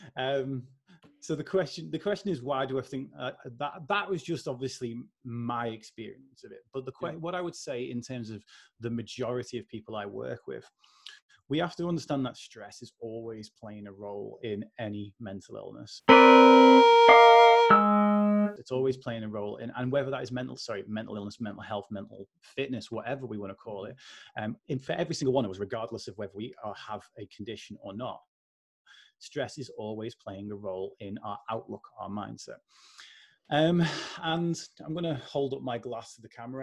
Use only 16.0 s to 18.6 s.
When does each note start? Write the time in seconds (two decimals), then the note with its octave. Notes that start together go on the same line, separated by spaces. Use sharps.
16.09 C4 A#4 B4 D5
17.09 D#5 F5 D6
17.70 G#3 E6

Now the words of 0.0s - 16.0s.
Um, so the question the question is why do i think uh, that that was just obviously my experience of it. But the yeah. what i would say in terms of the majority of people i work with we have to understand that stress is always playing a role in any mental illness.